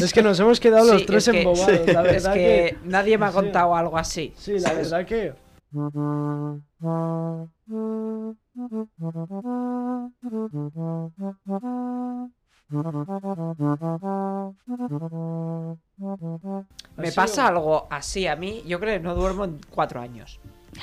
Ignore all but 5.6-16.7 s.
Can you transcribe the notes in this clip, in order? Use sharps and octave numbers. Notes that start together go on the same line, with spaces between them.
D3
D3
E3
A3
B3
A3
E3
E3
G3
B3
B3
A3
D3
E3
G3
G3
B3
D3
E3
D3
G3
G3
E3
D3
E3
G3
B3
B3
D3
E3
E3
G3
E3
G3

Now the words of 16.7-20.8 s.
Me sido- pasa algo así a mí, yo creo que no duermo en cuatro años.